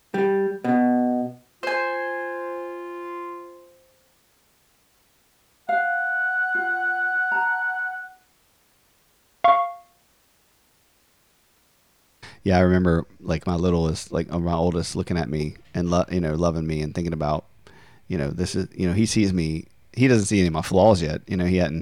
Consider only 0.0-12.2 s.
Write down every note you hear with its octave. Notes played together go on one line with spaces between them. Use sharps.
G3
B2
F4 C5 G#5
F5 F#5
F4
A5 A#5
F5 C#6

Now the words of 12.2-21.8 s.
yeah i remember like my littlest like my oldest looking at me and lo- you know loving me and thinking about you know this is you know he sees me he doesn't see any of my flaws yet. You know, he hadn't.